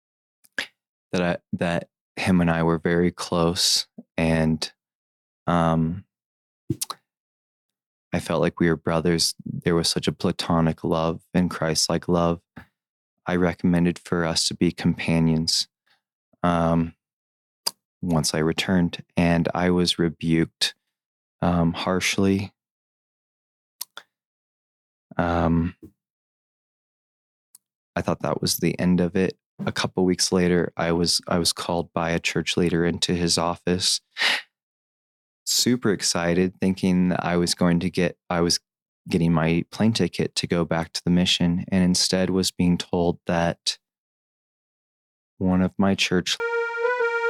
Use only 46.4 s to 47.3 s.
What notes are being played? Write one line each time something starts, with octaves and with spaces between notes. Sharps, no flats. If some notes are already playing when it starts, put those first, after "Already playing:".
Already playing: A#4
B4
A#4